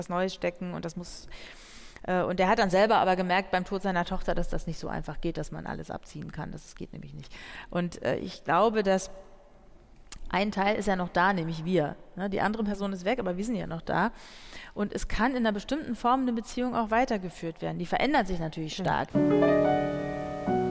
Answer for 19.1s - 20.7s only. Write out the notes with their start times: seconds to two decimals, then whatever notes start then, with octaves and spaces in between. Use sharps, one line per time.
19.14 D3 F#3 D4
19.30 G#4
19.42 D5
19.48 D#5
19.64 F#5
20.46 B2 F#3 F#5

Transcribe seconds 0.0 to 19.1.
was Neues stecken und das muss äh, und der hat dann selber aber gemerkt beim Tod seiner Tochter, dass das nicht so einfach geht, dass man alles abziehen kann. Das geht nämlich nicht. Und äh, ich glaube, dass ein Teil ist ja noch da, nämlich wir. Ne? Die andere Person ist weg, aber wir sind ja noch da. Und es kann in einer bestimmten Form eine Beziehung auch weitergeführt werden. Die verändert sich natürlich stark.